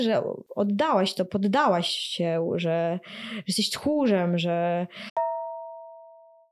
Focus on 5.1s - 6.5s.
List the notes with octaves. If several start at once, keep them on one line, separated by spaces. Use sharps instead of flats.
E5 A#5